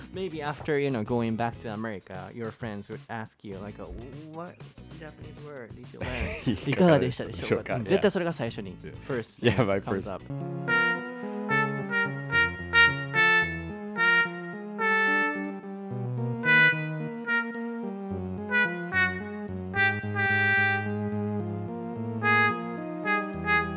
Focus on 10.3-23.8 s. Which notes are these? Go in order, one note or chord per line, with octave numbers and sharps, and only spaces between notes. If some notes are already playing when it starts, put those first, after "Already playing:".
Already playing: C#3
F3
B3 A#4
B3
G#3
C#3 A4
G3
A#4
C#3
F2 A#4
F2
A#4
C#3
F3 A4
E2
G#3
F3 A#4
F3
G#3
G3 A4
D4
G3
G3
B2
A#3
D#3 B4
D#3
A#3
A#3 A#4
A#3
G3
F#2
G#3
B4
F3
F#2 F#4
G#3
F#2
G#2 G4
G#2
G4
G#2
G#2
G#3
G#2
F3
A#3
A2
A#3 G#4
F3
D#4
G3 G#4
E2
G#4
G3